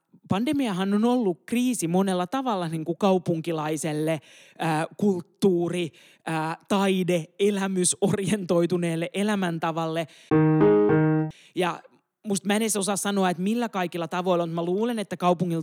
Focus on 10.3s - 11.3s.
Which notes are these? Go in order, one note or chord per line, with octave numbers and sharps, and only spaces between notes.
D#3
G#3 D#4
D#3